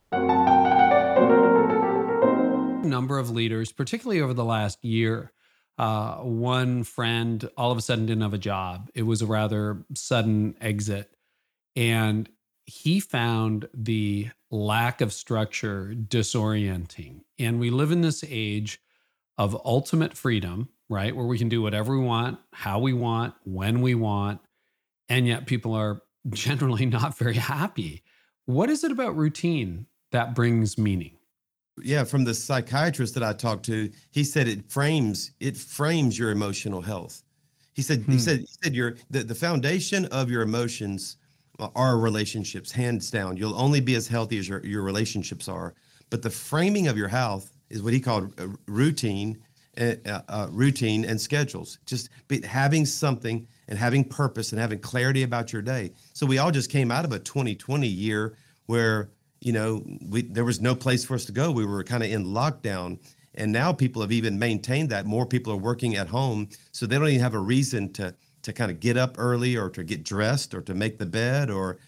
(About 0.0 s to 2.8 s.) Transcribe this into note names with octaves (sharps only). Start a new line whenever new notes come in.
F#2 F#3 C4 F#5
A5
G5
F#5
G5
F#5
D5
A#2 F#3 C4 C5
A#4
A#4
A4
A4
G4
A4
A#4
A#2 F#3 C4 D#4 C5